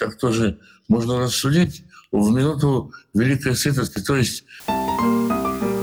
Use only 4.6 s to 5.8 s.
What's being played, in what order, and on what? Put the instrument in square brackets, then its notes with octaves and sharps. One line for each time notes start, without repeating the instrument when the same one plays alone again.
[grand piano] C2 A5
A#5
A#2 G3 A#3 C6
C2 D#6
D6
A#2 G3 A#3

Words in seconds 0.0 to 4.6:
Так тоже можно рассудить в минуту великой сытости. То есть